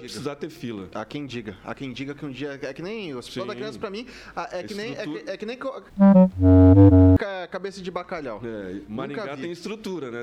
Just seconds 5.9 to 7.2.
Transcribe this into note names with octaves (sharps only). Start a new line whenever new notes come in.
G3
F#3
F#2
G2
F#2